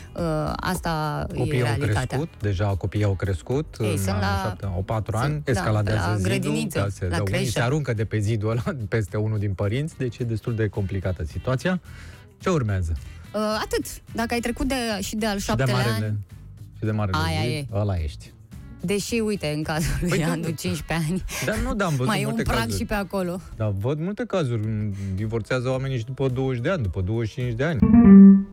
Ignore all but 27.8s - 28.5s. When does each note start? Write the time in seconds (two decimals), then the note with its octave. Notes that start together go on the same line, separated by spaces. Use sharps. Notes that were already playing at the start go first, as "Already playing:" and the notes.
27.82 A3
27.93 A#3
28.04 G3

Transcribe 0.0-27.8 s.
Uh, asta Copiii e au realitatea. crescut, deja copiii au crescut Ei, în sunt la- șapte, o patru sunt- ani, da, escaladează la zidul, grădiniță, da, se, la da, unii creșă. se aruncă de pe zidul ăla peste unul din părinți, deci e destul de complicată situația. Ce urmează? Uh, atât. Dacă ai trecut de, și de al Și de șaptelea marele, an, și de marele Aia zid, e. ăla ești. deși, uite, în cazul lui Păi, Andu, 15 ani, Dar nu, da, am văzut mai e un multe prag cazuri. și pe acolo. Dar văd multe cazuri. Divorțează oamenii și după 20 de ani, după 25 de ani.